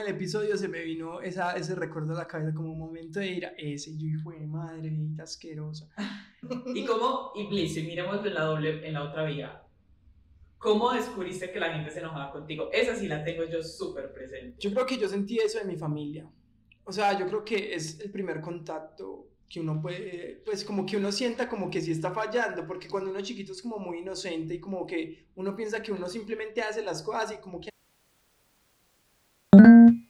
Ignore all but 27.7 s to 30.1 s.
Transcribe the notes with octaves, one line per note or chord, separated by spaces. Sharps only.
G3
A3
A#3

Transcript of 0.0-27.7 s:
el episodio se me vino esa, ese recuerdo a la cabeza como un momento de ira. Ese yo hijo de madre, viejita asquerosa. y como, y please, miremos en la doble, en la otra vía. ¿Cómo descubriste que la gente se enojaba contigo? Esa sí la tengo yo súper presente. Yo creo que yo sentí eso de mi familia. O sea, yo creo que es el primer contacto que uno puede, pues como que uno sienta como que sí está fallando, porque cuando uno chiquito es como muy inocente y como que uno piensa que uno simplemente hace las cosas y como que